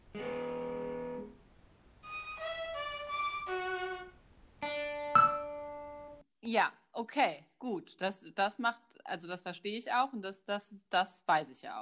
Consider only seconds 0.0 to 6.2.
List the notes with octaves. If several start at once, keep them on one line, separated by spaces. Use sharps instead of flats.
G#3 B3
D#6
E5
D5
D6
F#4
D4
E6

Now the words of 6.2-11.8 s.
Ja, okay, gut. Das, das macht, also das verstehe ich auch und das, das, das weiß ich ja